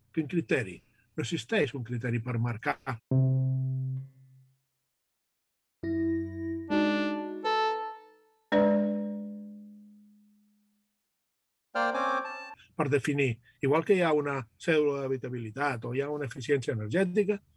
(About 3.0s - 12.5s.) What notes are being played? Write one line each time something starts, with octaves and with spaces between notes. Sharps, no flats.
C3
F#2 E4 A#6
G#3 D4 D#4 F#4
A4 B4 A#5
G#3 D4 B4 D5
A#3 C5 D5 G5 F6
C4 C#4 C5 G#5 D6
A5